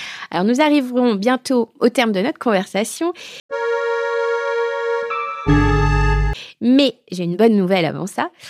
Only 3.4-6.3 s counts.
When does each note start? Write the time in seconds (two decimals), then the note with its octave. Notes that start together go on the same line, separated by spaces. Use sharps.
3.51 A#4 C#5
5.10 D6 E6
5.47 G#1 D3 G#4 A5 G#6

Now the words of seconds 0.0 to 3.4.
Alors nous arriverons bientôt au terme de notre conversation,